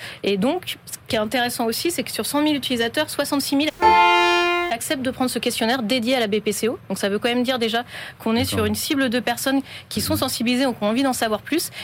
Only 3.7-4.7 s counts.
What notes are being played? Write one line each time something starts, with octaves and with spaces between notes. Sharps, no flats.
F4 A4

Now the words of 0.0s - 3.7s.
Et donc, ce qui est intéressant aussi, c'est que sur 100 000 utilisateurs, 66 000